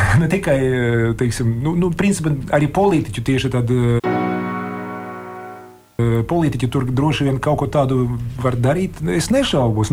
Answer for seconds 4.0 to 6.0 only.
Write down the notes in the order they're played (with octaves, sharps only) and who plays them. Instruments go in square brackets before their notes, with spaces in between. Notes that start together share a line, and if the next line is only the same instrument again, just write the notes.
[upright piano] G#2 B2 F#3 F#4